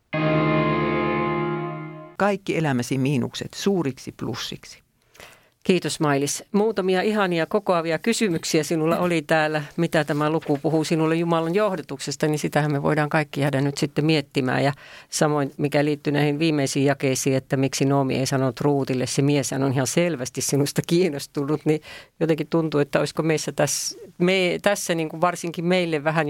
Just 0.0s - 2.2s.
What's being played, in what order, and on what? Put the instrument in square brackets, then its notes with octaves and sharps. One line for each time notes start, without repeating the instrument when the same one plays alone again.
[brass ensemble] D2 C3 [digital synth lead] D#3 [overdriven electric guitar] F4 G#4